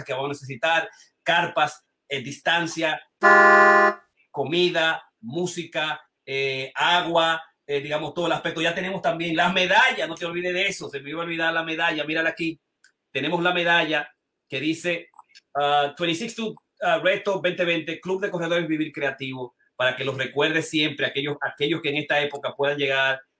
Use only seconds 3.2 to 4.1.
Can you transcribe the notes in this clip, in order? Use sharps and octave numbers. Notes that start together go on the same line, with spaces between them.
G#3 F4 G4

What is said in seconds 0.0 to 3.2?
que vamos a necesitar. Carpas, eh, distancia,